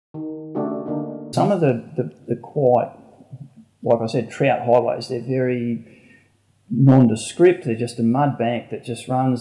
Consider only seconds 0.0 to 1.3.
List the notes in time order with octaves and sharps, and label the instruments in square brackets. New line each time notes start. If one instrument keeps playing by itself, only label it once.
[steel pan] D#3
C#3 A3 D4 F#4 G4
D3 A#3 D4 D#4